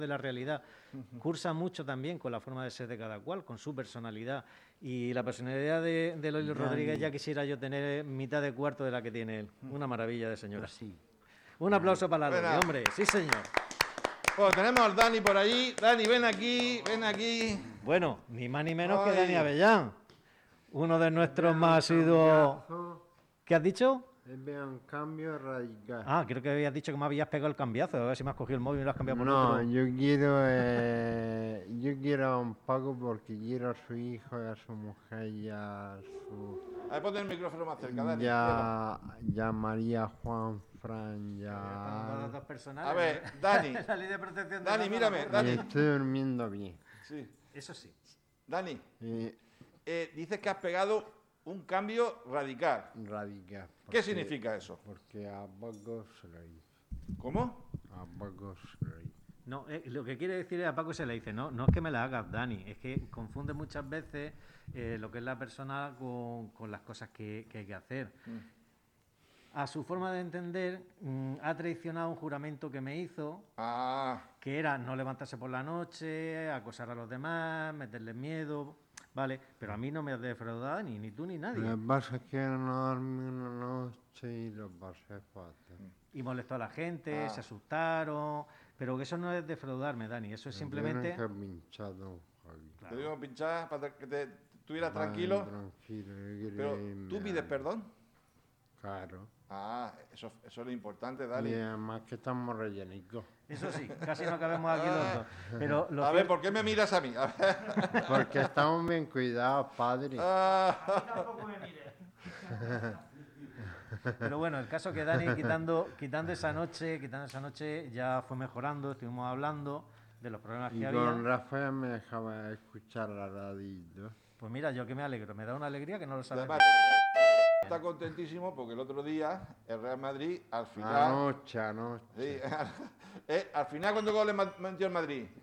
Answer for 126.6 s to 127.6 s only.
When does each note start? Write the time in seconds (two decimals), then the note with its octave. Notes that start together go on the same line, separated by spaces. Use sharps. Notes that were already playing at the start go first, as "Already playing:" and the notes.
Already playing: G5
127.16 E5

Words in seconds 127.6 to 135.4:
bien. está contentísimo porque el otro día el Real Madrid al final... Anoche, anoche. Sí, eh, al final, ¿cuántos goles metió el Madrid?